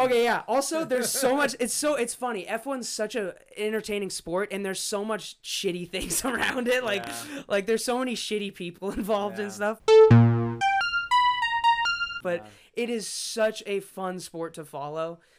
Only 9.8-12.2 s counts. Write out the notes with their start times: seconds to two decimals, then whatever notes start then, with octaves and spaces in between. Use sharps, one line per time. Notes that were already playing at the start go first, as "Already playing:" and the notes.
9.88 A4
10.11 A#2
10.61 G5
10.81 F6
11.11 B5
11.42 A#5
11.64 A#5
11.85 F6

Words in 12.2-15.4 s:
But yeah. it is such a fun sport to follow.